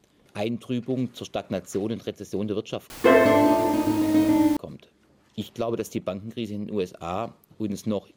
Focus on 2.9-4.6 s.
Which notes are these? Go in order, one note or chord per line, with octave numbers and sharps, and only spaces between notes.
C4 F4 A4 C5 E5
D4
D#4
D4
D#4
D#4
D#4
D#4
D4